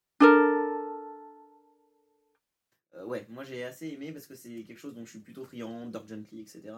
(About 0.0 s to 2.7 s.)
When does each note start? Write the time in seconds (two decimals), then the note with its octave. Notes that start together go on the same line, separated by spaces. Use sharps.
0.20 D4 A4 A#4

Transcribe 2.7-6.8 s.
euh, ouais, moi j'ai assez aimé parce que c'est quelque chose dont je suis plutôt friand, Dark Gently, etc.